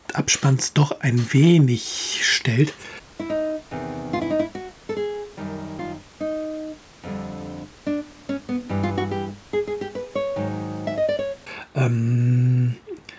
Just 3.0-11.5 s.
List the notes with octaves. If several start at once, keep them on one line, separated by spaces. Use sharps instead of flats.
E4
D#4
E2 C3 D#3
F4
E4
D#4
E4
F#4
A4
G#4
F#2 D#3 G3
F4
D#4
F2 D3 G3
D4
C#4
B3
G2 E3 G3
F4
F#4
G4
G#4
G#4
G4
B4
C#5
G#2 D#3 F#3
E5
D#5
D5
C#5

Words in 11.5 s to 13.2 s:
Ähm,